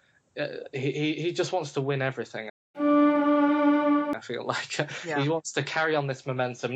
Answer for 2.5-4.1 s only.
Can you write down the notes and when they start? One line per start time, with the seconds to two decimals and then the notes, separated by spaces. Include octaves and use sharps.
2.78 D4
3.21 D4